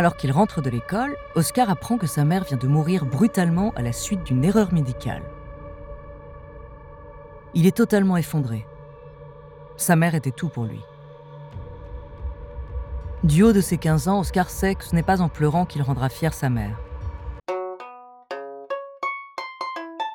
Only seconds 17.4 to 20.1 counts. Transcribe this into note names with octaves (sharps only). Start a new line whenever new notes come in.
F#3
B3
C#3
C#5
C#6
C6
C6
E4
A5